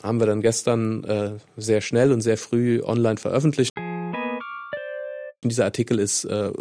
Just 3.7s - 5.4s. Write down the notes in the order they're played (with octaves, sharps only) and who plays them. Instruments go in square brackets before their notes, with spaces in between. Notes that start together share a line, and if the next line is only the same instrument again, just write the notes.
[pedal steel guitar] F3 G#4
A#3 B3 B4 D#5 G#5
C#6 D6 F6
C5 D5